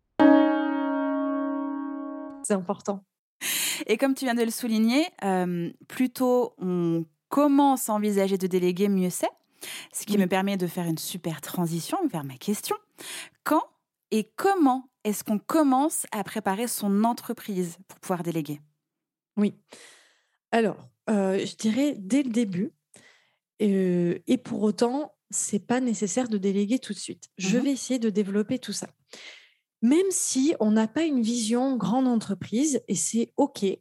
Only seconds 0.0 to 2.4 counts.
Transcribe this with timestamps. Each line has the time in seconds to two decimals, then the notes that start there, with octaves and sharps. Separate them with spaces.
0.19 C#4 D#4